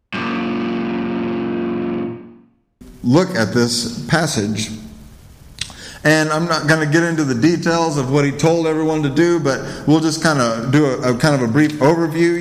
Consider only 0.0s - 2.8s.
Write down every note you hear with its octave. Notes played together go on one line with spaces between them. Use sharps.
F#2 A#2